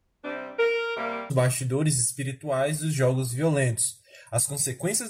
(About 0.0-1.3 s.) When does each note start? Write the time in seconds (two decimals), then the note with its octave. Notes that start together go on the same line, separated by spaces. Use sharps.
0.23 C3 G3 C4 D4
0.59 A#4
0.95 C3 G3 A#3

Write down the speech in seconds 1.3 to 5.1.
bastidores espirituais dos jogos violentos. as consequências